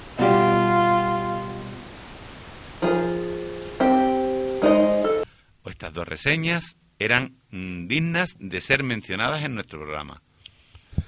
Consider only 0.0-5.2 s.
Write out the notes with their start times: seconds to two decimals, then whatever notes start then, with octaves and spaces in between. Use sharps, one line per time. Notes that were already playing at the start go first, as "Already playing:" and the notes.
0.19 B2 G3 F4 G4
2.82 F3 G#4 A#4
3.80 C4 G4
4.62 G#3 D#4 C5 D#5
5.04 A4